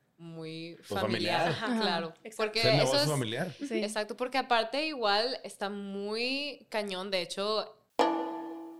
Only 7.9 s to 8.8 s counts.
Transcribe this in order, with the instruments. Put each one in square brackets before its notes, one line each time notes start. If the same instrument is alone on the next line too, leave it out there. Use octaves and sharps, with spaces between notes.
[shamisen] E3 D4